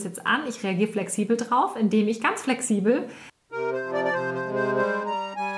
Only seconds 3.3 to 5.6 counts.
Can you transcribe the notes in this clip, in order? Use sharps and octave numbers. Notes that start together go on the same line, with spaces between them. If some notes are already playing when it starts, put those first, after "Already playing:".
C3 A#4
C5
F3
D5
D5
C3 C5
C5
G#3
C5
G3 C5
G3 A#5
G3 G#5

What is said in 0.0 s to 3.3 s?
jetzt an, ich reagiere flexibel drauf, indem ich ganz flexibel